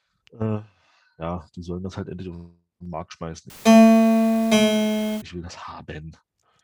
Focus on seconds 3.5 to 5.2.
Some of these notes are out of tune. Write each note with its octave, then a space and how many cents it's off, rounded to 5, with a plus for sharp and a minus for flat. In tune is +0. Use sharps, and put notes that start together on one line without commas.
A3 +35
A3 -45